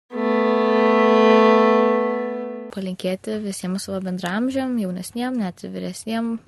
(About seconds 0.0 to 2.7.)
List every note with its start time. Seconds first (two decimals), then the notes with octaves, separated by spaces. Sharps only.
0.15 A3 B3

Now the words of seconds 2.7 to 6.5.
palinkėti visiems savo bendramžiam, jaunesniem, net vyresniem,